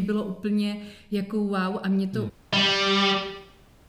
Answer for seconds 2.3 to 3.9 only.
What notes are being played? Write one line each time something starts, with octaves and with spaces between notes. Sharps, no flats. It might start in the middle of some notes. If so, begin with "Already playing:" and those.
G3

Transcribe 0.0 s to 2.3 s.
bylo úplně jako wow a mě to hmm.